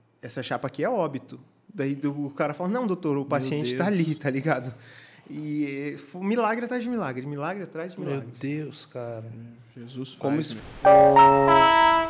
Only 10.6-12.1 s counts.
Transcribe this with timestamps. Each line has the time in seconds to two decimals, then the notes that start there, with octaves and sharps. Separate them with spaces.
10.85 C#3 D5 G5
11.16 A#5 E6
11.48 E4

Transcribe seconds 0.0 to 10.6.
essa chapa aqui é óbito. Daí o cara fala, não, doutor, o paciente está ali, tá ligado? E foi milagre atrás de milagre, milagre atrás de Meu milagre. Deus, cara. Jesus faz Como isso mesmo.